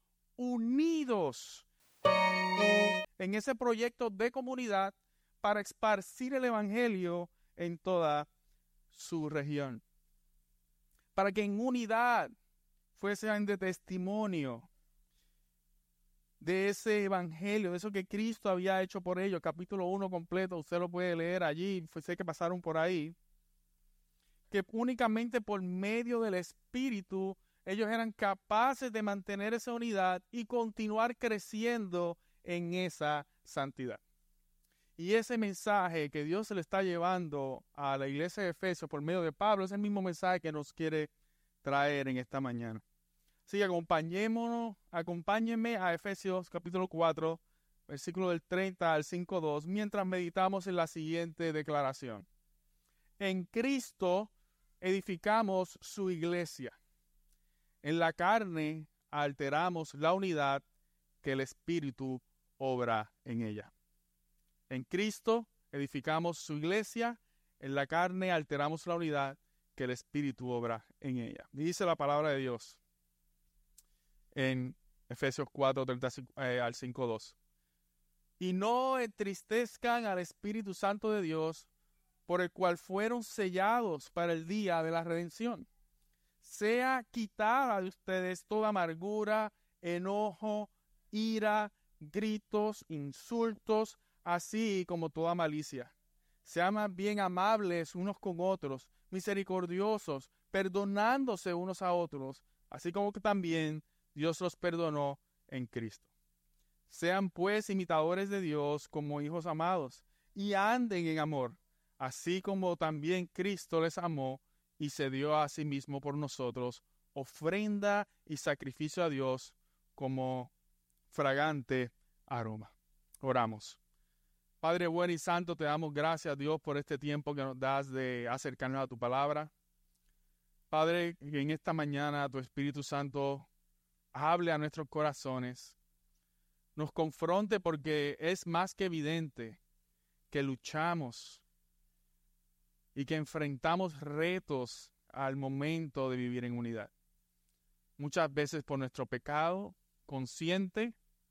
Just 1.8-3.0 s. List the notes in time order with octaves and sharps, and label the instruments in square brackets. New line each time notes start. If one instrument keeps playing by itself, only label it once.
[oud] F#3 D5 [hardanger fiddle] D#5 [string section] A#5 C#7
[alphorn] G#3 [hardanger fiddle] D#5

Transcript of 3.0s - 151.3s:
en ese proyecto de comunidad para esparcir el Evangelio en toda su región. Para que en unidad fuesen de testimonio de ese evangelio, de eso que Cristo había hecho por ellos, capítulo 1 completo, usted lo puede leer allí, sé que pasaron por ahí, que únicamente por medio del Espíritu ellos eran capaces de mantener esa unidad y continuar creciendo en esa santidad. Y ese mensaje que Dios se le está llevando a la iglesia de Efesios por medio de Pablo es el mismo mensaje que nos quiere traer en esta mañana. Así que acompañémonos, acompáñenme a Efesios capítulo 4, versículo del 30 al 5.2, mientras meditamos en la siguiente declaración. En Cristo edificamos su iglesia. En la carne alteramos la unidad que el Espíritu obra en ella. En Cristo edificamos su iglesia, en la carne alteramos la unidad que el Espíritu obra en ella. Dice la palabra de Dios en Efesios 4, 30 eh, al 5, 2. Y no entristezcan al Espíritu Santo de Dios, por el cual fueron sellados para el día de la redención. Sea quitada de ustedes toda amargura, enojo, ira, gritos, insultos, así como toda malicia. Sean bien amables unos con otros, misericordiosos, perdonándose unos a otros, así como que también Dios los perdonó en Cristo. Sean pues imitadores de Dios como hijos amados, y anden en amor, así como también Cristo les amó y se dio a sí mismo por nosotros, ofrenda y sacrificio a Dios como fragante aroma. Oramos. Padre bueno y santo, te damos gracias, Dios, por este tiempo que nos das de acercarnos a tu palabra. Padre, que en esta mañana tu Espíritu Santo hable a nuestros corazones, nos confronte porque es más que evidente que luchamos y que enfrentamos retos al momento de vivir en unidad. Muchas veces por nuestro pecado consciente